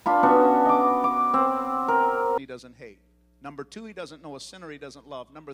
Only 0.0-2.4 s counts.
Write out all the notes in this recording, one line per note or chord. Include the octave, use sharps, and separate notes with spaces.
D4 F4 B5
B3 C#4 D4 F#4
D#5 D6
D6
C4
A#4